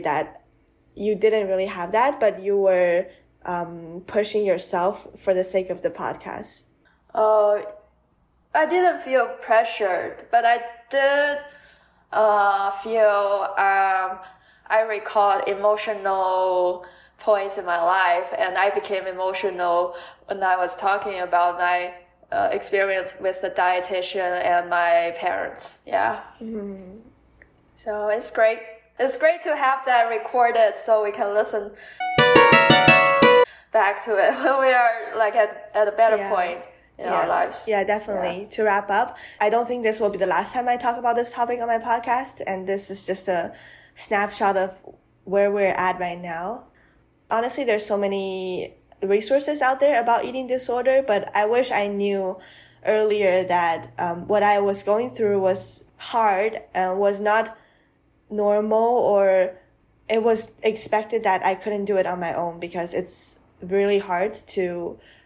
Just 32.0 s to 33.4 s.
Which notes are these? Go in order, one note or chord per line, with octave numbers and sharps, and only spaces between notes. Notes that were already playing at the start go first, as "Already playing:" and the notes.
Already playing: F#5
B4 D5
A#4 C#5
C#5 E5
D5 F#5
C#5 E5
B4 D5